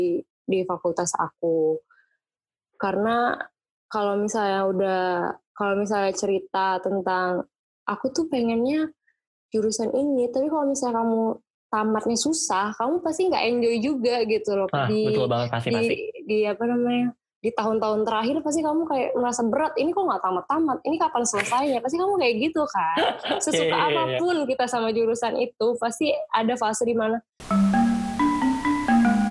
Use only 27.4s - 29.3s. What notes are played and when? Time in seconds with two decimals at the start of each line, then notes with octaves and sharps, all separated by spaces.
27.51 G3
27.74 A#3
28.19 D4
28.42 C4
28.65 D4
28.88 A#3
29.05 G#3